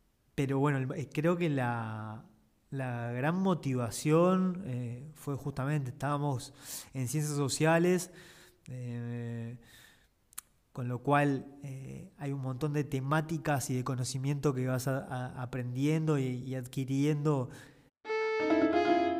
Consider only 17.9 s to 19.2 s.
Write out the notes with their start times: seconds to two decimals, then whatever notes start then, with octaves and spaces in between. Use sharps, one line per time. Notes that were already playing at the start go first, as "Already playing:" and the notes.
18.07 A4
18.40 D#4
18.50 E4
18.62 E4
18.73 F4 G#4
18.85 F4
18.88 E4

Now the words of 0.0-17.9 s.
pero bueno, eh, creo que la, gran motivación eh, fue justamente, estábamos en ciencias sociales, eh, con lo cual hay un montón de temáticas y de conocimiento que vas aprendiendo y, adquiriendo